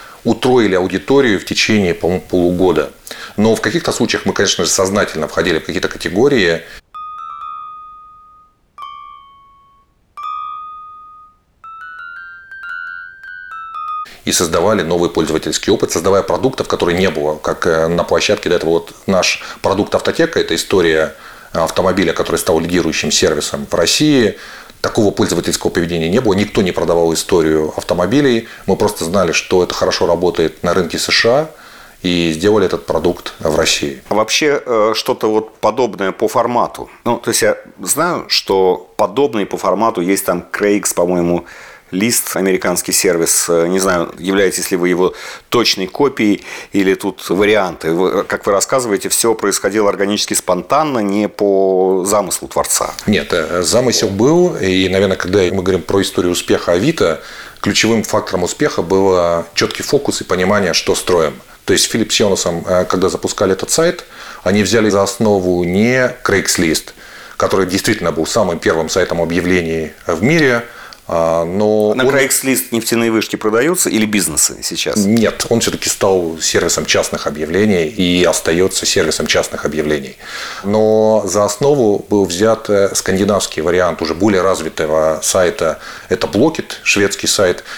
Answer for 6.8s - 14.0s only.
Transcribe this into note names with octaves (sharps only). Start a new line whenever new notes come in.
D#6
E6
D6
D#6
D6
C#6
D6
D#6
E6
F#6
F6
G6
G6
F6
F#6
G6
G6
F#6
E6
D#6
D#6